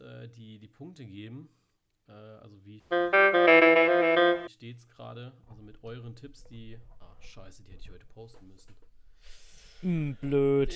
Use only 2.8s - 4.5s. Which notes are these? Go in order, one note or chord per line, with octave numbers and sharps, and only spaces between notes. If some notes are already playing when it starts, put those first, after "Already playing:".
F3
G3
F3
E3
E3
E3
F3
E3
F3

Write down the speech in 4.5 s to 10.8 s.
steht es gerade? Also mit euren Tipps, die. Ah, scheiße, die hätte ich heute posten müssen. Mm, blöd.